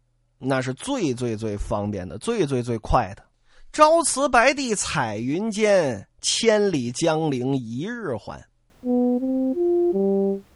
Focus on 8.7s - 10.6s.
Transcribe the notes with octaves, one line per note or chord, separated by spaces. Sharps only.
B3
C4
F4
G3